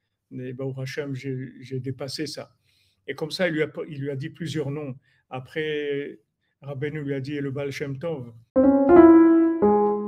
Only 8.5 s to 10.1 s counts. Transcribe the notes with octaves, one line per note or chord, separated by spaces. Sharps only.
C4
C#4
F4
E4
G#3